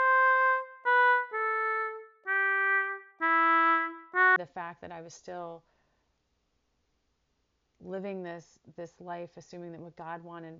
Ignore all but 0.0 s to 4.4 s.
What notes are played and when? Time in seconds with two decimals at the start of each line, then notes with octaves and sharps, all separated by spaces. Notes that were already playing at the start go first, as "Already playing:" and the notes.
Already playing: C5
0.86 B4
1.33 A4
2.27 G4
3.22 E4
4.16 F#4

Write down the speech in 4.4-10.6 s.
the fact that I was still living this this life assuming that what God wanted